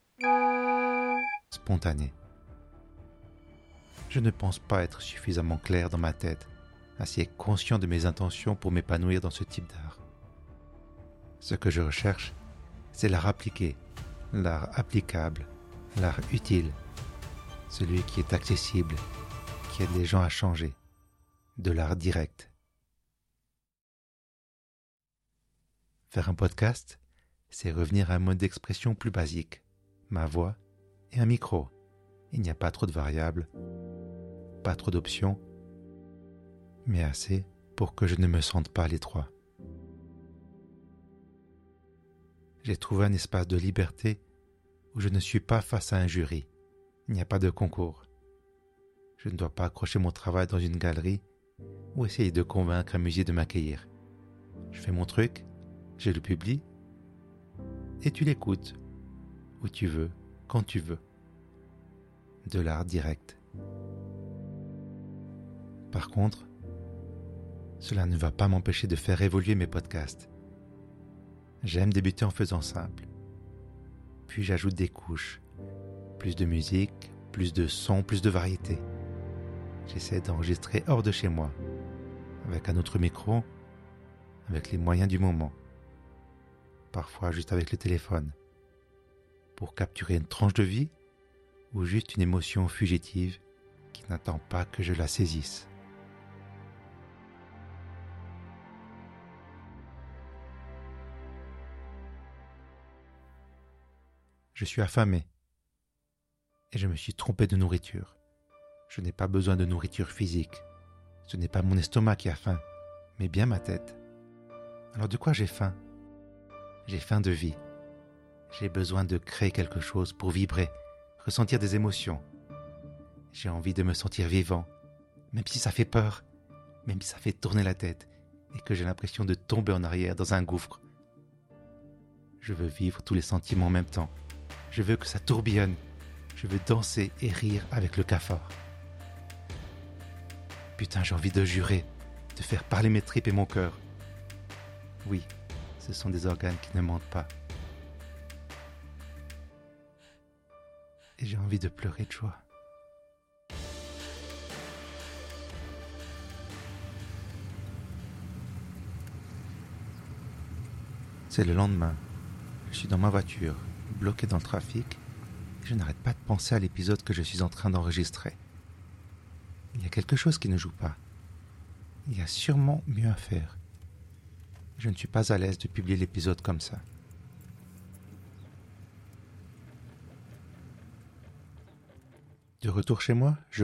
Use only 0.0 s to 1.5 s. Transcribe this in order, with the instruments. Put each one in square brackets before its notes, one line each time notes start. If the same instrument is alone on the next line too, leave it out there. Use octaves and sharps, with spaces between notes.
[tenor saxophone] B3 [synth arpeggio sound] G#5 D7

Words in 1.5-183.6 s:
spontanée. Je ne pense pas être suffisamment clair dans ma tête, assez conscient de mes intentions pour m'épanouir dans ce type d'art. Ce que je recherche, c'est l'art appliqué l'art applicable, l'art utile, celui qui est accessible, qui aide les gens à changer, de l'art direct. Faire un podcast, c'est revenir à un mode d'expression plus basique, ma voix et un micro. Il n'y a pas trop de variables, pas trop d'options, mais assez pour que je ne me sente pas l'étroit. j'ai trouvé un espace de liberté où je ne suis pas face à un jury. Il n'y a pas de concours. Je ne dois pas accrocher mon travail dans une galerie ou essayer de convaincre un musée de m'accueillir. Je fais mon truc, je le publie, et tu l'écoutes, où tu veux, quand tu veux. De l'art direct. Par contre, cela ne va pas m'empêcher de faire évoluer mes podcasts. J'aime débuter en faisant simple. Puis j'ajoute des couches, Plus de musique, plus de son, plus de variété. J'essaie d'enregistrer hors de chez moi, avec un autre micro, avec les moyens du moment, parfois juste avec le téléphone, pour capturer une tranche de vie ou juste une émotion fugitive qui n'attend pas que je la saisisse. Je suis affamé et je me suis trompé de nourriture. Je n'ai pas besoin de nourriture physique. Ce n'est pas mon estomac qui a faim, mais bien ma tête. Alors de quoi j'ai faim? J'ai faim de vie. J'ai besoin de créer quelque chose pour vibrer, ressentir des émotions. J'ai envie de me sentir vivant, même si ça fait peur, même si ça fait tourner la tête et que j'ai l'impression de tomber en arrière dans un gouffre. Je veux vivre tous les sentiments en même temps. Je veux que ça tourbillonne. Je veux danser et rire avec le cafard. Putain, j'ai envie de jurer, de faire parler mes tripes et mon cœur. Oui, ce sont des organes qui ne mentent pas. Et j'ai envie de pleurer de joie. C'est le lendemain. Je suis dans ma voiture, bloqué dans le trafic, je n'arrête pas de penser à l'épisode que je suis en train d'enregistrer. Il y a quelque chose qui ne joue pas. Il y a sûrement mieux à faire. Je ne suis pas à l'aise de publier l'épisode comme ça. De retour chez moi, je